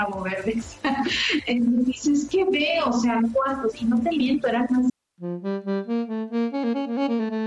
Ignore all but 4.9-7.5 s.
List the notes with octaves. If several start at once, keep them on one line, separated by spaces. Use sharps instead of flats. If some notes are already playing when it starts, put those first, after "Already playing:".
F3
G3
G3
A#3
A3
A#3
C#4
A#3
C#4
A#3
C#4
A#3
A3
A3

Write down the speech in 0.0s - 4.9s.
ramo verdes. Dices, que ve, o sea, cuántos, y no te miento, eran más